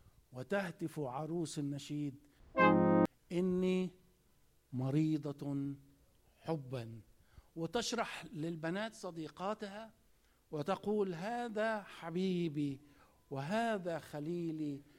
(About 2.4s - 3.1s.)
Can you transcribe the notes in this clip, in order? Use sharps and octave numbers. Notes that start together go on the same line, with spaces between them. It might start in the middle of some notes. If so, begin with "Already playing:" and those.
G#2 F3 C4 D#4 G#4 C5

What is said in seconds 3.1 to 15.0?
إني مريضة حبا. وتشرح للبنات صديقاتها وتقول هذا حبيبي وهذا خليلي